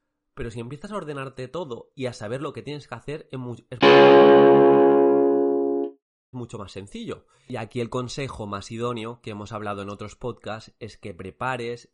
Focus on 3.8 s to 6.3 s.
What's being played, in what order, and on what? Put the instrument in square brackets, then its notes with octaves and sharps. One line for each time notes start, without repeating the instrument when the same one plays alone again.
[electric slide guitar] C#4 F4 G#4 B4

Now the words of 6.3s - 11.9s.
mucho más sencillo. Y aquí el consejo más idóneo que hemos hablado en otros podcasts es que prepares